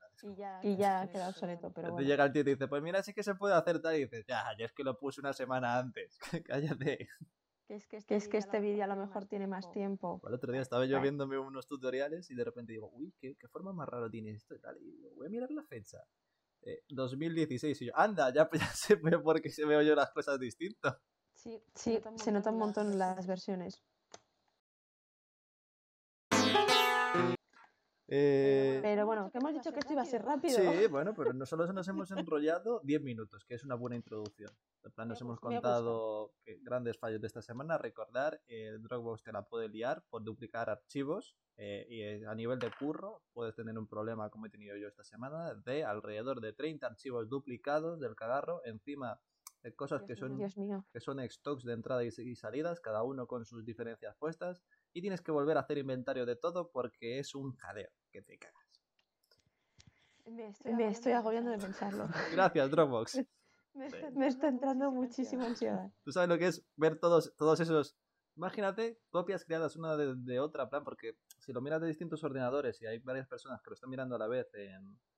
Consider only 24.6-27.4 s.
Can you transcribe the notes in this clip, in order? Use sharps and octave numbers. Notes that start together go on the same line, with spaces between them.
G#2 A3 B3 C4
G4 G#4 G#5
B3 A4
B2 F3